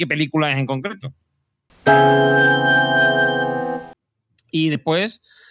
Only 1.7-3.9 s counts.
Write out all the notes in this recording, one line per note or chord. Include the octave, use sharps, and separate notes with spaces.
C#3 E3 B3 C4 G#4 E5 G#5 G6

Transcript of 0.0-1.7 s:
qué película es en concreto.